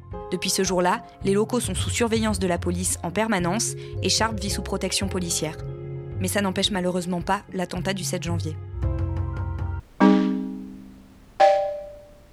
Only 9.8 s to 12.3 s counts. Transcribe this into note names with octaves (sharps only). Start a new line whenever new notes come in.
G3 C4 D#4 G#4
D5 D#5 G5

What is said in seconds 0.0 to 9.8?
Depuis ce jour-là, les locaux sont sous surveillance de la police en permanence et Sharp vit sous protection policière. Mais ça n'empêche malheureusement pas l'attentat du 7 janvier.